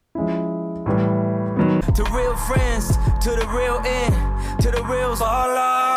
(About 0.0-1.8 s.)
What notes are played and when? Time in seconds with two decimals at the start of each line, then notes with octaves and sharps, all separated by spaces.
0.15 F3 G#3 C#4 E4
0.86 A2 E3 G3
1.56 D#3 F#3 B3